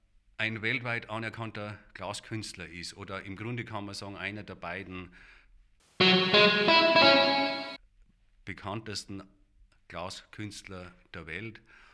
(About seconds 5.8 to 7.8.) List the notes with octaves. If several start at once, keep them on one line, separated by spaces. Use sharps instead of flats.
F#3
G#3
E4
E4
C#4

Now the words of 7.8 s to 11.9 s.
bekanntesten Glaskünstler der Welt.